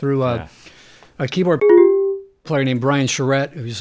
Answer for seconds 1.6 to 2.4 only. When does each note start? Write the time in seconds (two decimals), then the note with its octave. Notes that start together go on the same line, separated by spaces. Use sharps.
1.61 G#4
1.69 F4
1.78 G4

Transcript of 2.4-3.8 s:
player named Brian Charette, who's